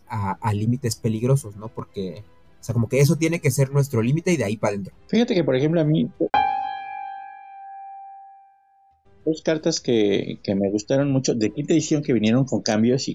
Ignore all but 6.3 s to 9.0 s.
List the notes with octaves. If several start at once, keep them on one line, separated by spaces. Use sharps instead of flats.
G5 G#5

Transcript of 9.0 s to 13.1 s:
dos cartas que, que, me gustaron mucho, de quinta edición que vinieron con cambios y